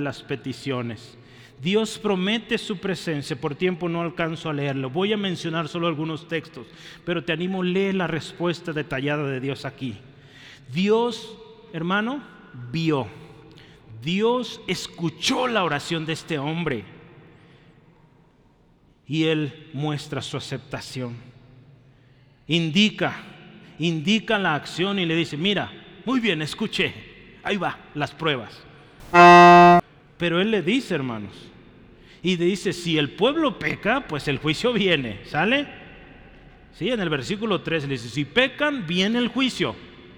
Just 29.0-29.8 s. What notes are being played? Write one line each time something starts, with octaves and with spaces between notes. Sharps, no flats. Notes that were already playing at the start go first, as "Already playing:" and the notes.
F3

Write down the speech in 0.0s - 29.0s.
las peticiones. Dios promete su presencia, por tiempo no alcanzo a leerlo. Voy a mencionar solo algunos textos, pero te animo, lee la respuesta detallada de Dios aquí. Dios, hermano, vio. Dios escuchó la oración de este hombre y él muestra su aceptación. Indica, indica la acción y le dice, mira, muy bien, escuché. Ahí va, las pruebas.